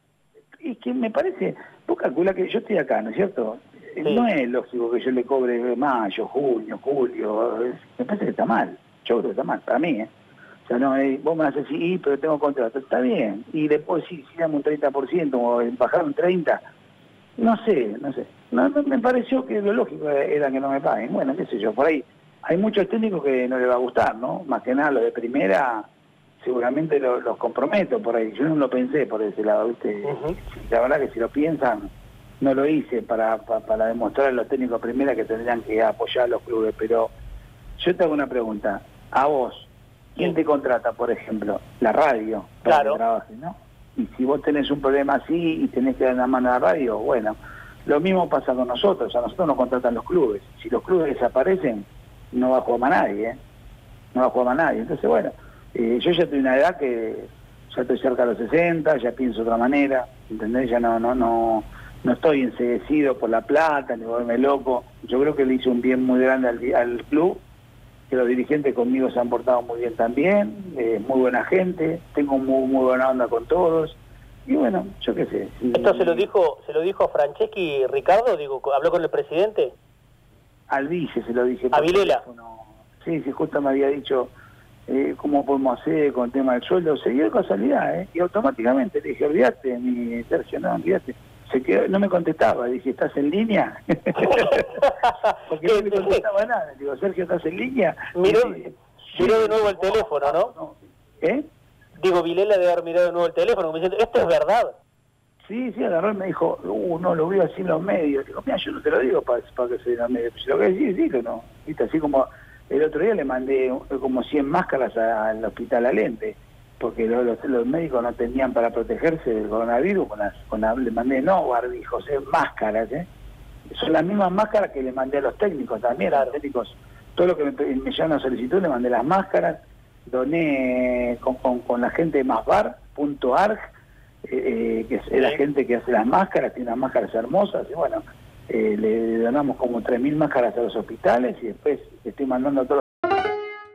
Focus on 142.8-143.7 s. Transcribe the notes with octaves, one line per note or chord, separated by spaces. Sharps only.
F4
G4
F#5
G#4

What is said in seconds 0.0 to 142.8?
Y que me parece, vos calcula que yo estoy acá, ¿no es cierto? No es lógico que yo le cobre mayo, junio, julio, me parece que está mal, yo creo que está mal, para mí, ¿eh? O sea, no, eh, vos me a decir, pero tengo contrato, está bien, y después si, si damos un 30% o bajar un 30%, no sé, no sé. No, me pareció que lo lógico era que no me paguen. Bueno, qué sé yo, por ahí hay muchos técnicos que no les va a gustar, ¿no? Más que nada los de primera seguramente los comprometo por ahí. Yo no lo pensé por ese lado, ¿viste? La verdad que si lo piensan, no lo hice para, para, demostrar a los técnicos primera que tendrían que apoyar a los clubes, pero yo te hago una pregunta. A vos, ¿quién te contrata, por ejemplo? La radio, para claro. que trabajes, ¿no? Y si vos tenés un problema así y tenés que dar la mano a la radio, bueno, lo mismo pasa con nosotros, a nosotros nos contratan los clubes. Si los clubes desaparecen, no va a jugar más nadie, ¿eh? No va a jugar más nadie. Entonces, bueno, eh, yo ya tengo una edad que ya estoy cerca de los 60, ya pienso de otra manera, ¿entendés? Ya no, no, no, no estoy enseguecido por la plata, ni volverme loco. Yo creo que le hice un bien muy grande al, club, que los dirigentes conmigo se han portado muy bien también, eh, muy buena gente, tengo muy, muy buena onda con todos. Y bueno, yo qué sé. ¿Esto se lo dijo se lo dijo a Franceschi Ricardo? Digo, ¿Habló con el presidente? Al vice se lo dije. ¿A Vilela? Sí, sí, justo me había dicho eh, cómo podemos hacer con el tema del sueldo, se dio casualidad, ¿eh? y automáticamente le dije, olvídate, mi tercio, no, olvídate. Se quedó, no me contestaba, dije, ¿estás en línea? Porque no me contestaba nada, digo, Sergio, ¿estás en línea? Miró, miró de nuevo el teléfono, ¿no? ¿Eh? Digo, Vilela debe haber mirado de nuevo el teléfono, me diciendo, ¿esto es verdad? Sí, sí, agarró y me dijo, uh, no, lo veo así en los medios. Digo, mira, yo no te lo digo para, para que se en los medios, si lo que decís, dilo, ¿no? ¿Viste? Así como el otro día le mandé como 100 máscaras al hospital Alente, porque los, médicos no tenían para protegerse del coronavirus, con las, con le mandé no barbijos, eh, máscaras, ¿eh? Son las mismas máscaras que le mandé a los técnicos también, a los técnicos, todo lo que me, me llaman solicitud le mandé las máscaras, doné con, con, la gente de masbar.arg, eh, eh, que es la gente que hace las máscaras, tiene unas máscaras hermosas, y bueno, eh, le donamos como 3.000 máscaras a los hospitales y después estoy mandando a todos